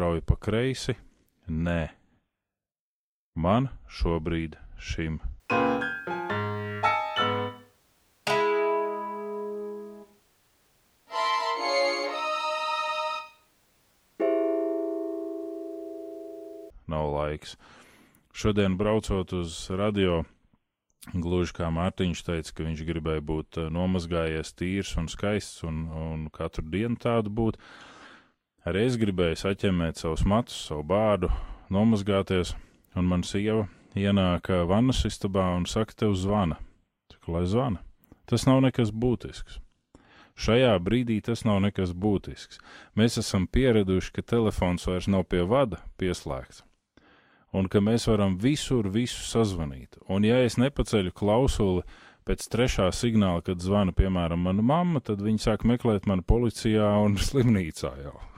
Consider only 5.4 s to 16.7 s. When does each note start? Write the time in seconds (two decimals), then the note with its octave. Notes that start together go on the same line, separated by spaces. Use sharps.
5.50 C#2 A#2 F4 B4 C6 D#7
5.80 F6 G6 G#6
6.07 F3 G#5
6.30 G#2 A6
6.83 D#5 G#5 A5 E6 A#6 C#7
7.16 G#2 B3 E6 A6 F#7
8.27 G#3 E4
11.13 A#4 E5 A5 B5 C6
11.57 D4 F4 G#4 C#5 C7 C#7
12.11 D#5 A#5 D#6 E6
14.20 E4 G4 G#4 C5 E5